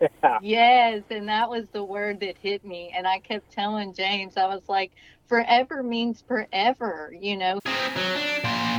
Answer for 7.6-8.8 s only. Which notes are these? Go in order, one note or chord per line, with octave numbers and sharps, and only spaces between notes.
C4 G#4
F#3
D4
A#2 C5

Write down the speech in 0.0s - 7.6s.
Yeah. yes and that was the word that hit me and i kept telling james i was like forever means forever you know?